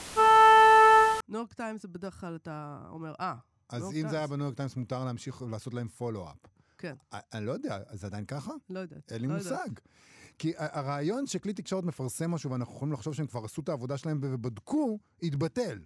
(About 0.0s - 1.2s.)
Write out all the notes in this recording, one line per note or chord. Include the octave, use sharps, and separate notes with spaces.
A4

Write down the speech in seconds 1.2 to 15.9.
ניו יורק טיימס זה בדרך כלל אתה אומר, אה, אז ניו אם זה היה. בניו יורק טיימס, מותר להמשיך לעשות להם follow-up. כן, אני לא יודע, אז זה עדיין ככה? לא יודעת. אין לי לא יודעת. מושג. כי ה- הרעיון שכלי תקשורת מפרסם משהו ואנחנו יכולים לחשוב שהם כבר עשו את העבודה שלהם ובדקו, התבטל.